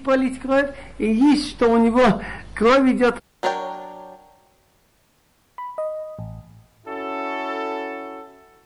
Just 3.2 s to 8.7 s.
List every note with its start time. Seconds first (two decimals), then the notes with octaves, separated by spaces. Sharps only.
3.43 F#3 D4 A#4 C#5 G5
5.58 B5
5.78 D#5
6.19 A1
6.86 C#4 E4 F#4 A4